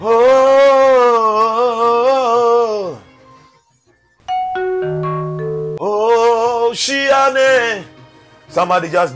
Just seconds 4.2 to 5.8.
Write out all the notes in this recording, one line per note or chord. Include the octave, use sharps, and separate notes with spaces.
F#5
F#4
D#3
C#6
A4